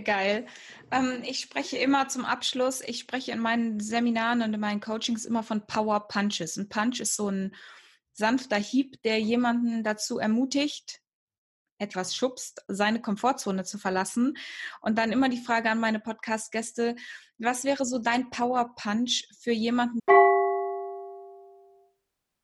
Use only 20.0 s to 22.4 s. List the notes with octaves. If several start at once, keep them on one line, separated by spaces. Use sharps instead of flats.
G4 F5 G#5 C#6 B6